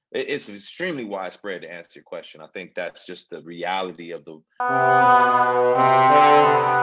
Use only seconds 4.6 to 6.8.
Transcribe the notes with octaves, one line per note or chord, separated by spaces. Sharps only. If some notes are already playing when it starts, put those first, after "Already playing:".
Already playing: B3
C3
B2
C3 C4
D3
C3 B3